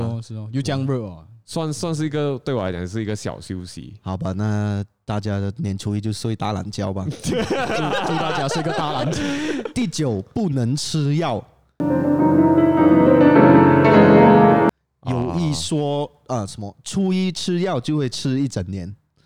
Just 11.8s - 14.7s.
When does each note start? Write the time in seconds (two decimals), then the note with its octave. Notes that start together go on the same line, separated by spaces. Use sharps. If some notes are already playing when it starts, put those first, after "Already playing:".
Already playing: F#2 C#3 E3 D4
11.90 C4
12.05 D4
12.19 F#2 C#3 E3 D#4
12.38 E4
12.57 E4
12.77 F#2 C#3 E3 D#4
12.91 B3
13.06 C4
13.21 D4
13.35 F#2 C#3 E3 A3
13.85 A3
13.94 E2 C#3 E3 G#3
14.17 A#3
14.22 A3
14.51 C#3 E3 G#3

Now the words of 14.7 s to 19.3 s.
有一说啊，什么初一吃药就会吃一整年，